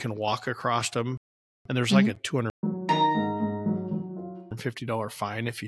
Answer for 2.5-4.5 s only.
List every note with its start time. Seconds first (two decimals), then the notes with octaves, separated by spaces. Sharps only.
2.63 F#3
2.89 D#3 A#5
3.15 G#2
3.40 G#2
3.66 F#3
3.91 F#3
4.17 F4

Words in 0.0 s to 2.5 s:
can walk across them. And there's like Mm-hmm. a two hundred